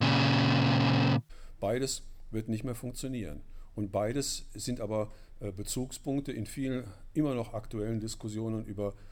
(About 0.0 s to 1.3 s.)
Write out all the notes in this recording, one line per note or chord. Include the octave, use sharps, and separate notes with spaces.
A#2 C#3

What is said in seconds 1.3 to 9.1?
Beides wird nicht mehr funktionieren. Und beides sind aber äh, Bezugspunkte in vielen immer noch aktuellen Diskussionen über